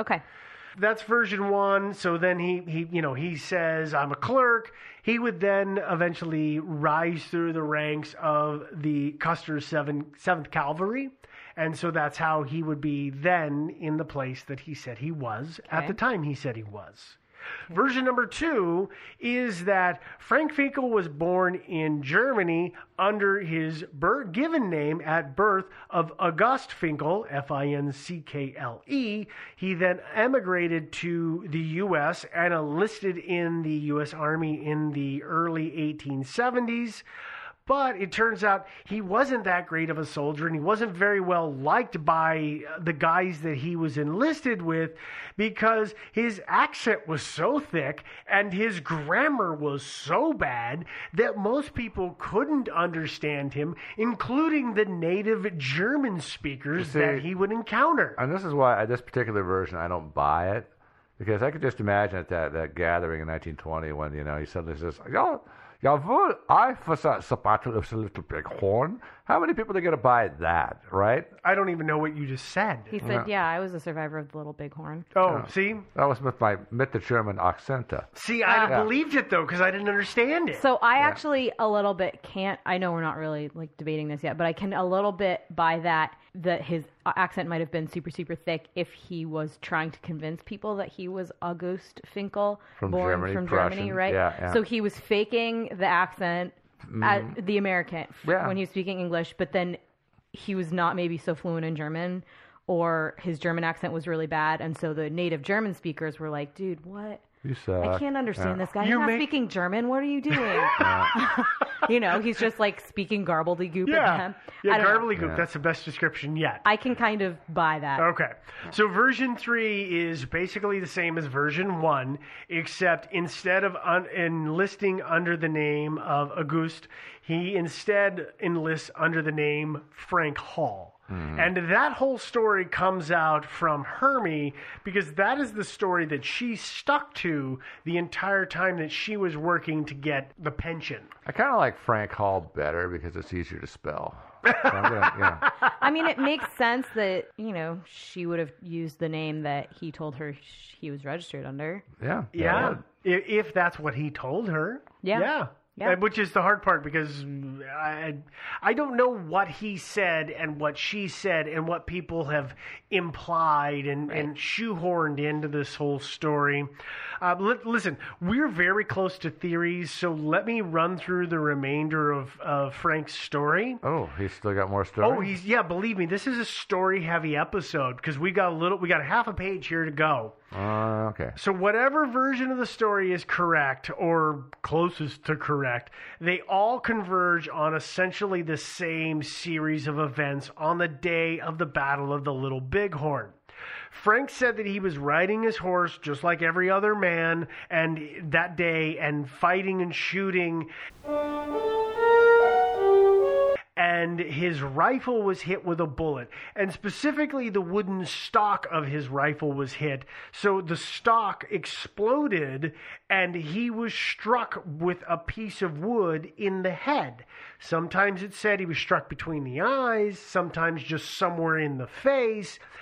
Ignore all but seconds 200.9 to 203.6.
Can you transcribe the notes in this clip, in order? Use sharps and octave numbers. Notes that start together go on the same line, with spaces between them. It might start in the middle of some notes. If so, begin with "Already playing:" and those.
D4
A4
A#4
F#5
G4
C#5